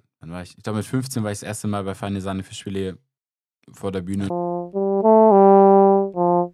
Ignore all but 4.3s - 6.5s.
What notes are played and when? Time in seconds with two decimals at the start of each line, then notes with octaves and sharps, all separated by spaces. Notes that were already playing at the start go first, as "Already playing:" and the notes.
Already playing: F3
4.75 G3
5.03 A3
5.32 G3
6.16 F3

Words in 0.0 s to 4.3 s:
wann war ich? Ich glaube, mit 15 war ich das erste Mal bei Feine Sahne Fischfilet vor der Bühne.